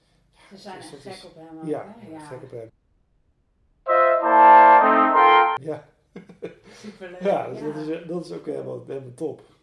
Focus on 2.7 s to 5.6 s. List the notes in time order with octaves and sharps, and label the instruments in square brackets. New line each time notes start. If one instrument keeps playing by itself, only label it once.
[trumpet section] F4 C5 D#5 E5
A#3 E4 C5 D5 A5
A3 C4 D#4
F4 A4 A#4 G5 A#5 C6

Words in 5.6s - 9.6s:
Ja, superleuk. ja, dus Dat, is, dat is ook helemaal, helemaal top.